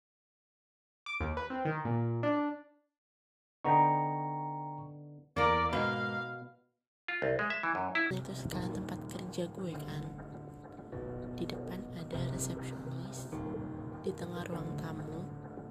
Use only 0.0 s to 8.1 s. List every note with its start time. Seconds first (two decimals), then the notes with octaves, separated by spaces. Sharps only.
1.06 D6
1.21 D#2
1.37 B4
1.50 C4
1.65 D#3
1.85 A#2
2.23 D4
2.37 D4
3.65 D3 B3 D#4 G5 A#5 C#6
5.37 E2 A#3 A#4 D5
5.73 G#2 B2 A#3 F5 B5
7.08 F4
7.22 C2
7.39 G#3
7.50 E5
7.63 E3
7.75 F#2
7.95 E4